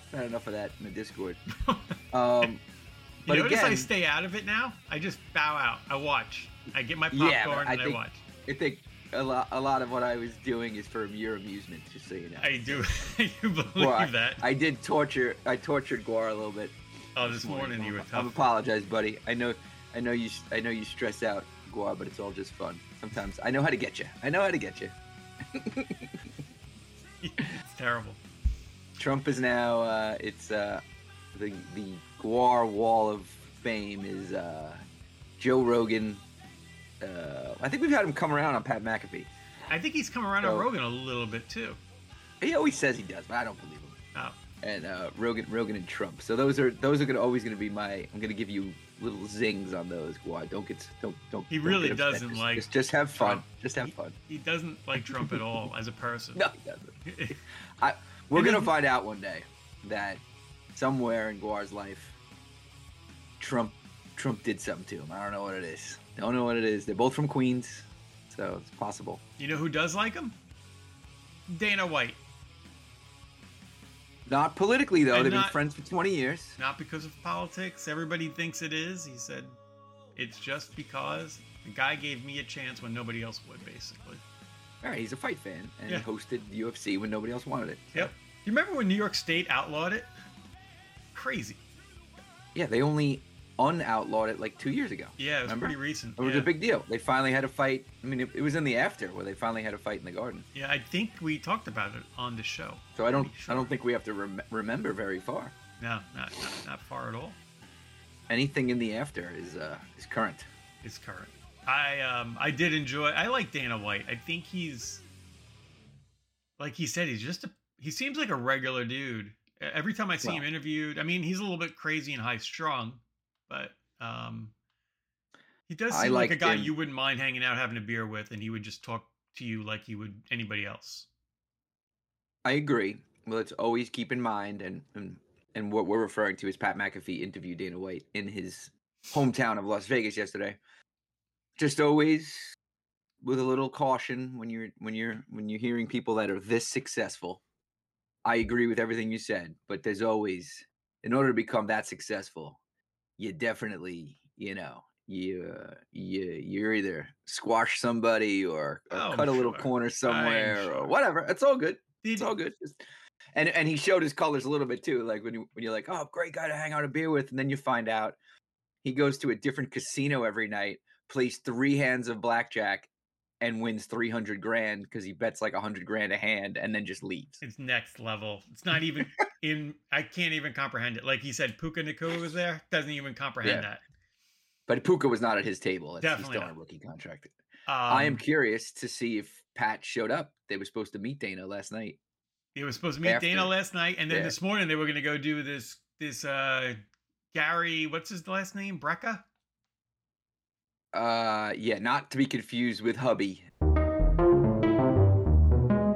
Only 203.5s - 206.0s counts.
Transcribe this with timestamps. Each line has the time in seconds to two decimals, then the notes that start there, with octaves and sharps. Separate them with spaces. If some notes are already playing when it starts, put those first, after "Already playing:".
203.61 D#2
203.76 D#4
204.00 E1
204.18 F3
204.32 C#2
204.44 A2
204.63 E4
204.79 C3
204.96 G2
205.26 D#2
205.51 B2
205.70 G#3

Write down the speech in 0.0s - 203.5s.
Not enough of that in the Discord. Um, You but notice I stay out of it now. I just bow out. I watch. I get my popcorn Yeah, I and I think- watch. I think a lot. A lot of what I was doing is for your amusement. Just so you know. I do. you believe Well, I, that? I did torture. I tortured Gar a little bit. oh, this morning you were tough. apologize, buddy. I know. I know you. I know you stress out, Gar, but it's all just fun. Sometimes I know how to get you. I know how to get you. it's terrible. Trump is now uh, it's uh, the the Gar Wall of Fame is uh, Joe Rogan. Uh, I think we've had him come around on Pat McAfee. I think he's come around on Rogan a little bit too. He always says he does, but I don't believe him. Oh, And uh, Rogan, Rogan and Trump. So those are those are gonna always gonna be my. I'm gonna give you little zings on those. Gar, don't get don't don't. He don't really doesn't Just- like Just, just have fun. Trump. Just have fun. he doesn't like Trump at all as a person. No, he doesn't. I, we're gonna find out one day that somewhere in Gar's life, Trump Trump did something to him. I don't know what it is. I don't know what it is. They're both from Queens, so it's possible. You know who does like him? Dana White. Not politically though. And They've not- been friends for 20 years. Not because of politics. Everybody thinks it is. He said, it's just because the guy gave me a chance when nobody else would, basically. All right, he's a fight fan and Yeah. he hosted UFC when nobody else wanted it. Yep. Do you remember when New York State outlawed it? Crazy. Yeah, they only unoutlawed it like two years ago. Yeah, it was Remember? pretty recent. It was yeah. a big deal. They finally had a fight. I mean, it, it was in the after where they finally had a fight in the garden. Yeah, I think we talked about it on the show. So I don't, sure. I don't think we have to rem- remember very far. No, not, not not far at all. anything in the after is uh is current. It's current. I um I did enjoy. I like Dana White. I think he's like he said. He's just a. He seems like a regular dude. Every time I see Well- him interviewed, I mean, he's a little bit crazy and high strung, but um, he does seem like a guy him. you wouldn't mind hanging out having a beer with, and he would just talk to you like he would anybody else. I agree. Well, let's always keep in mind, and and and what we're referring to is Pat McAfee interviewed Dana White in his hometown of Las Vegas yesterday. Just always with a little caution when you're when you're when you're hearing people that are this successful. I agree with everything you said, but there's always in order to become that successful, you definitely, you know, you uh, you you're either squash somebody or, or Oh, cut a little sure. corner somewhere sure. or whatever. It's all good. It's all good. Just- and and he showed his colors a little bit too. Like when you when you're like, oh, great guy to hang out a beer with, and then you find out he goes to a different casino every night, plays three hands of blackjack, and wins three hundred grand because he bets like a hundred grand a hand, and then just leaves. It's next level. It's not even in. I can't even comprehend it. Like he said, Puka Nacua was there. Doesn't even comprehend Yeah. that. But Puka was not at his table. It's- He's Definitely still on a rookie contract. I am Um, curious to see if Pat showed up. They were supposed to meet Dana last night. They were supposed to meet After. Dana last night, and then Yeah. this morning they were going to go do this. This uh, Gary, what's his last name? Brecka. Uh, yeah, not to be confused with hubby.